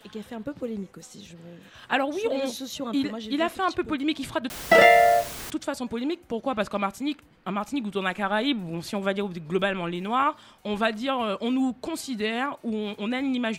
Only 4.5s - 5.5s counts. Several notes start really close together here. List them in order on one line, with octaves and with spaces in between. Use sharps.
E5 A#4 D5 F5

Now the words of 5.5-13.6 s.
toute façon polémique. Pourquoi? Parce qu'en Martinique, en Martinique ou dans la Caraïbe, bon, si on va dire globalement les Noirs, on va dire, euh, on nous considère ou on, on a une image